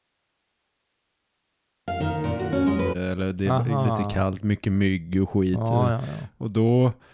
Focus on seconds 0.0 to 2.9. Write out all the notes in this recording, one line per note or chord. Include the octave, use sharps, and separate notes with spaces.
F5
D#3
A#2
F#4
C#4
G#3
B4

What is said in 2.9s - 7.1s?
Eller det är Aha. lite kallt, mycket mygg och skit. Ja, ja, ja. Och då